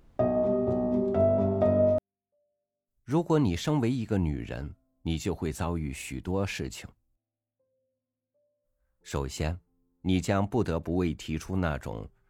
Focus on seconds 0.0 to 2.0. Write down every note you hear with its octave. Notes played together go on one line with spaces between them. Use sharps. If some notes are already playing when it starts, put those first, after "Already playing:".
B1 D#5
B2 G3
B1
B2 G3
G1 E5
G2 G3
G1 D#5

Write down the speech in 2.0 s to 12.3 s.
如果你身为一个女人，你就会遭遇许多事情。首先，你将不得不为提出那种